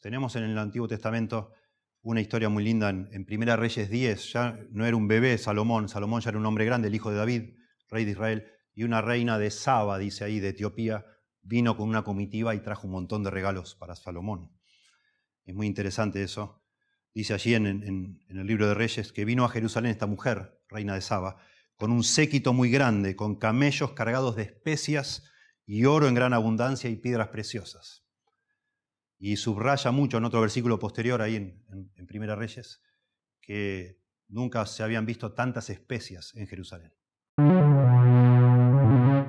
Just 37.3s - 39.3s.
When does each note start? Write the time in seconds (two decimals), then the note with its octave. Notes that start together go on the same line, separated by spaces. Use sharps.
37.38 D3
37.50 F#3
37.60 D3
37.72 C#3
37.83 B2
38.73 C#3
38.84 A2
38.91 C#3
38.96 B2
39.06 C#3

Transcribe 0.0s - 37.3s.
Tenemos en el Antiguo Testamento una historia muy linda en, en Primera Reyes 10, ya no era un bebé Salomón, Salomón ya era un hombre grande, el hijo de David, rey de Israel, y una reina de Saba, dice ahí, de Etiopía, vino con una comitiva y trajo un montón de regalos para Salomón. Es muy interesante eso. Dice allí en, el libro de Reyes que vino a Jerusalén esta mujer, reina de Saba, con un séquito muy grande, con camellos cargados de especias y oro en gran abundancia y piedras preciosas. Y subraya mucho en otro versículo posterior, ahí en, en Primera Reyes, que nunca se habían visto tantas especias en Jerusalén,